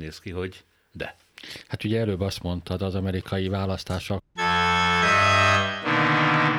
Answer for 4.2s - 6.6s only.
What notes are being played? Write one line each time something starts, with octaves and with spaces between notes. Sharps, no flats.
F2 A4 G#6
G2 D#5 E5 G6 G#6
B2 D3 D#3 A#3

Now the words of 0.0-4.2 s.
néz ki, hogy de. Hát ugye előbb azt mondtad az amerikai választással